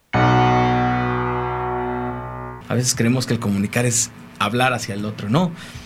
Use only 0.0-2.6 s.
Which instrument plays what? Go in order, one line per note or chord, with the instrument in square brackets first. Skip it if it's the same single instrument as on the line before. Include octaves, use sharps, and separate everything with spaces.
[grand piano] B1 [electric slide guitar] B2 F#5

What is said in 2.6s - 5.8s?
A veces creemos que el comunicar es hablar hacia el otro, no.